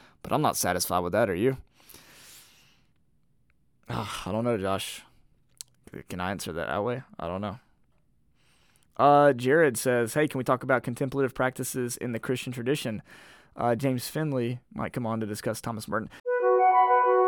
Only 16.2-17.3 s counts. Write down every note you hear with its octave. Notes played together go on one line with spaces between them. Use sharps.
B4
F#4
F#5
B5
B4
F#4